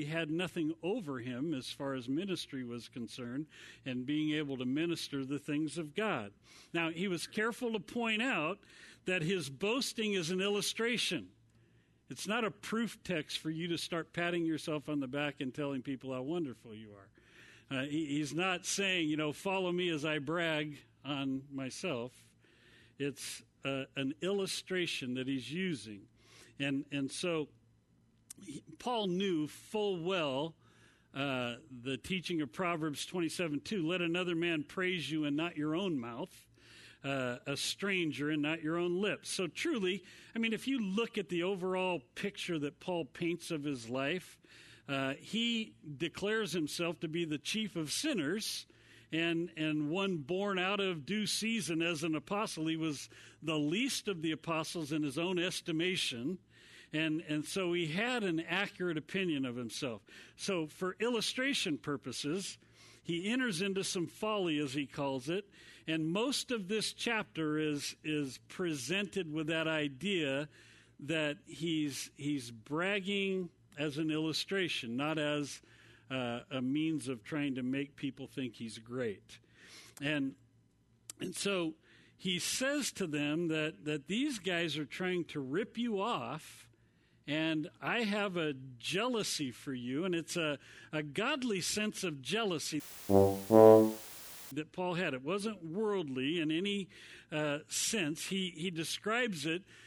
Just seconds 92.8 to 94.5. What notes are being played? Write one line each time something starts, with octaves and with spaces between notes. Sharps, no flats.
G2
A2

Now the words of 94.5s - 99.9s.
that Paul had. It wasn't worldly in any uh, sense. He, he describes it